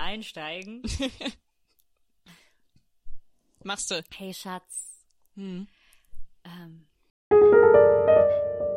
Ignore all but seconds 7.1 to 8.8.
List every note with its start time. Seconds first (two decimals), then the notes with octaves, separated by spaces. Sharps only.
7.31 G#4
7.41 G#4
7.52 A#4
7.63 A4
7.74 D5
8.08 D#5
8.16 D5
8.60 D5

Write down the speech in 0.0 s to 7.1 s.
einsteigen. machst du? Hey Schatz. Ähm,